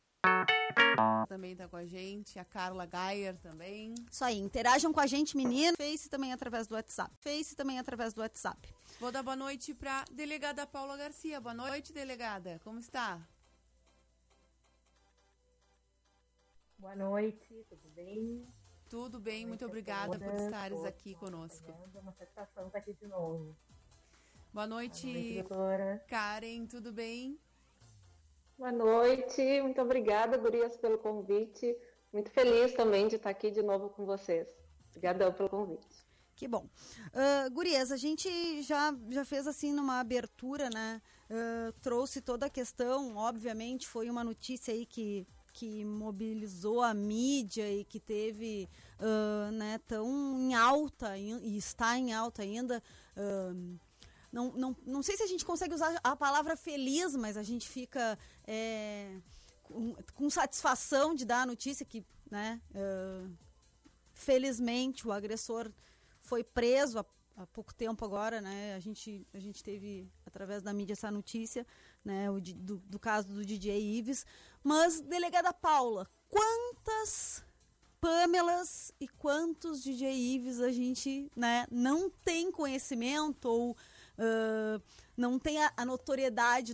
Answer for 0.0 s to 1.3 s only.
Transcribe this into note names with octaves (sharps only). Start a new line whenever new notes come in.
F#3 A4
A4 F#5
A#3 C#4 A#4
A2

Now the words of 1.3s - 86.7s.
também está com a gente, a Carla Gayer também. Isso aí, interajam com a gente, menino. Face também através do WhatsApp. Face também através do WhatsApp. Vou dar boa noite para delegada Paula Garcia. Boa noite, delegada. Como está? Boa noite, tudo bem? Tudo bem, muito obrigada por estares aqui conosco. É uma satisfação estar aqui de novo. Boa noite, Boa noite doutora. Karen, tudo bem? Boa noite, muito obrigada, Gurias, pelo convite. Muito feliz também de estar aqui de novo com vocês. Obrigadão pelo convite. Que bom. Uh, Gurias, a gente já, já fez assim numa abertura, né? Uh, trouxe toda a questão, obviamente, foi uma notícia aí que que mobilizou a mídia e que teve uh, né, tão em alta e está em alta ainda. Uh, não, não, não sei se a gente consegue usar a palavra feliz, mas a gente fica é, com, com, satisfação de dar a notícia que, né, uh, felizmente, o agressor foi preso há, há, pouco tempo agora, né? A gente, a gente teve, através da mídia, essa notícia, né, o, do, do caso do DJ Ives. Mas, delegada Paula, quantas Pamelas e quantos DJ Ives a gente né, não tem conhecimento ou uh, não tem a, a, notoriedade